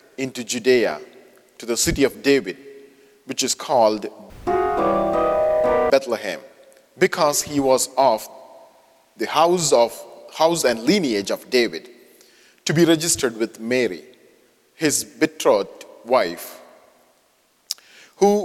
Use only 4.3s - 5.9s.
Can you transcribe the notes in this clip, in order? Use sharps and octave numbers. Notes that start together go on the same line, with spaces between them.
F4 F#4 G#4
E3 G3 C#5 D6
B4 D#5
B3 G4 A#4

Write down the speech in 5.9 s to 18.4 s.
Bethlehem, because he was of the house of house and lineage of David, to be registered with Mary, his betrothed wife, who